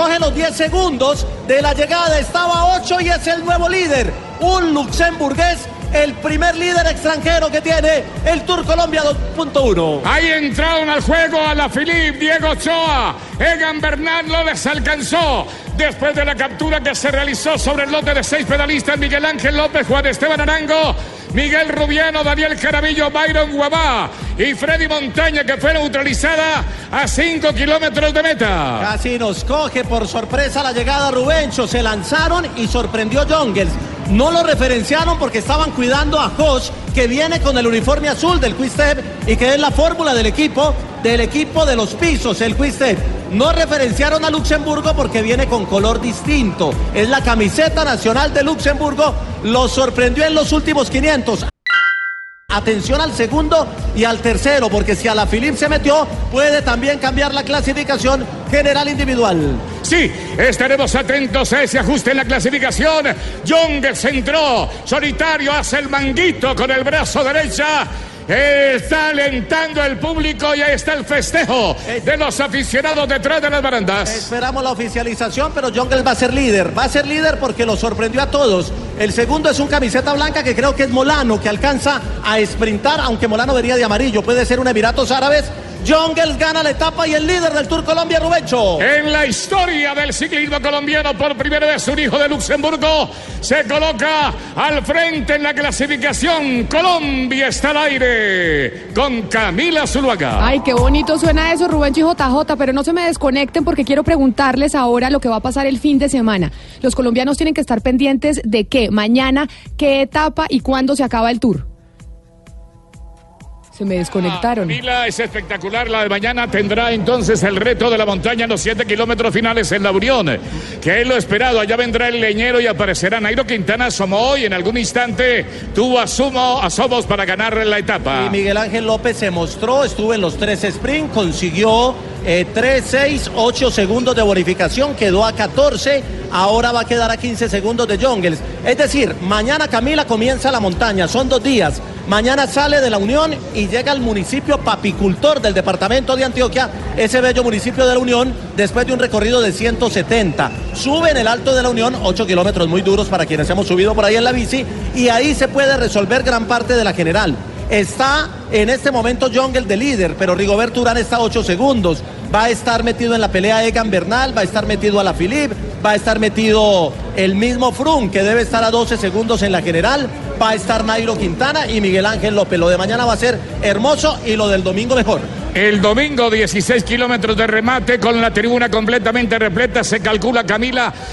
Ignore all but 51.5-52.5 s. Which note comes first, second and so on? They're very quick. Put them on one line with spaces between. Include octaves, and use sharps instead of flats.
B6 F6 G6